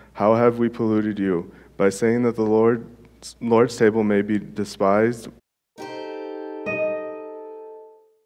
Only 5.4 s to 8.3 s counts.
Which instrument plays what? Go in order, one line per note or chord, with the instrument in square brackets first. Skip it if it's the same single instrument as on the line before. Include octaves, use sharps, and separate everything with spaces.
[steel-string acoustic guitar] D#4 G4 C5 [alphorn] A4
[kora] D#5